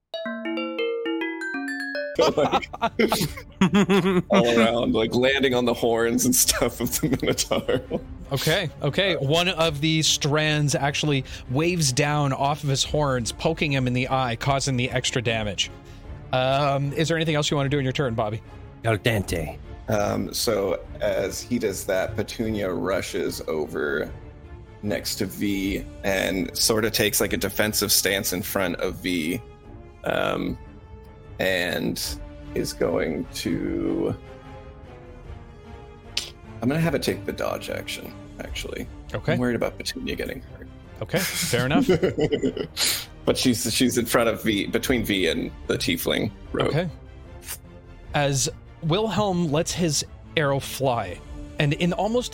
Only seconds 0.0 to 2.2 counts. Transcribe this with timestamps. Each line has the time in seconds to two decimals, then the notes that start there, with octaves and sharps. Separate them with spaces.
0.14 E5
0.26 A#3
0.45 E4
0.57 C5
0.79 A#4
1.06 E4
1.21 F#4
1.41 G6
1.54 C#4
1.68 A6
1.80 G#6
1.95 D5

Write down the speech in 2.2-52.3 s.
go like all around, like landing on the horns and stuff of the Minotaur. Okay, okay. One of the strands actually waves down off of his horns, poking him in the eye, causing the extra damage. Um, is there anything else you want to do in your turn, Bobby? Al dente. Um, so as he does that, Petunia rushes over next to V and sort of takes like a defensive stance in front of V, um, and is going to. I'm gonna have it take the dodge action. Actually, Okay, I'm worried about Petunia getting hurt. okay. Fair enough. but she's she's in front of V, between V and the Tiefling. rogue. Okay. As Wilhelm lets his arrow fly, and in almost